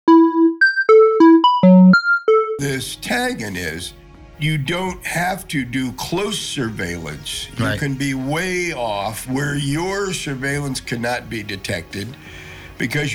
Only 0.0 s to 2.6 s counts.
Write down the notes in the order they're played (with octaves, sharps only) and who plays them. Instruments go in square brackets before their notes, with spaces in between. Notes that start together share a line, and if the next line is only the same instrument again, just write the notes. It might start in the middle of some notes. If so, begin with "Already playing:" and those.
[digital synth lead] E4
G6
A4
E4
B5
F#3
F6
A4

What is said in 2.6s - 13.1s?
this taggant is you don't have to do close surveillance. You can be way off where your surveillance cannot be detected because